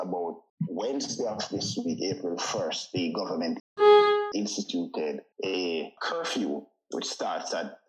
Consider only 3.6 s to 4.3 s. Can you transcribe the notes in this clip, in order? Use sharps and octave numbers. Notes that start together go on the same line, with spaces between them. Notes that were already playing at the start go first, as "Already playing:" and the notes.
G#4